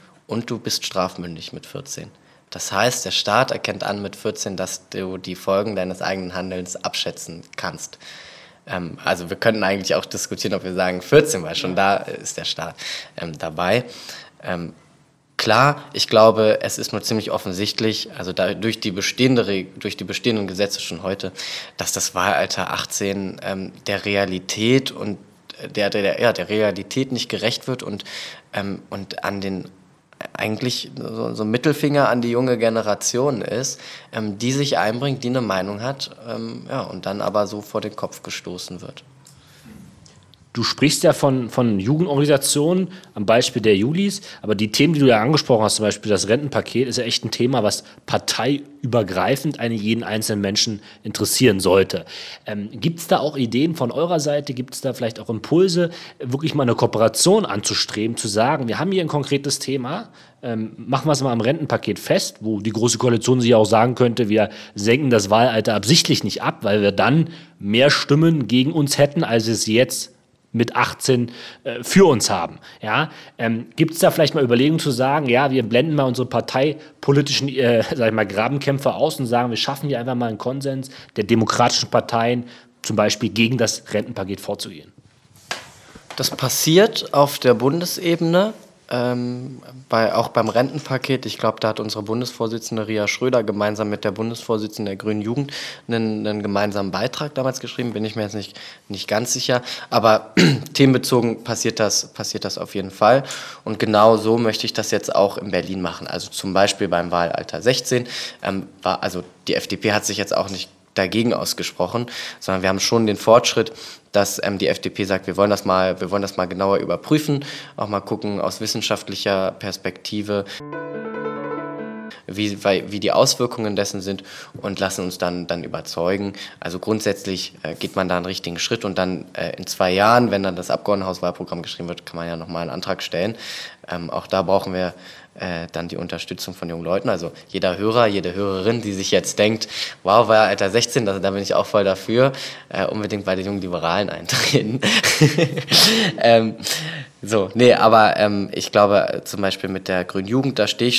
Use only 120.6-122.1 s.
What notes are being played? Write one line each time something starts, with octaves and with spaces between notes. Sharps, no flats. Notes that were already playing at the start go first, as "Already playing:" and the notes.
Already playing: D3
E4 B4
A3
A4
D3 B4
A4
D3 C#5
B4
A4
E4 B4
A3